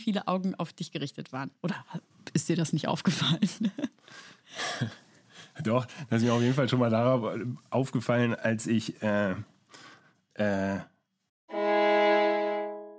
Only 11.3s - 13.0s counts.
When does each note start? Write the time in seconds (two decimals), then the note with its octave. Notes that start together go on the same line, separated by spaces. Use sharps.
11.52 G#3 E4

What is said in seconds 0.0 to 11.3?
viele Augen auf dich gerichtet waren? Oder ist dir das nicht aufgefallen? Doch, das ist mir auf jeden Fall schon mal darauf aufgefallen, als ich äh, äh,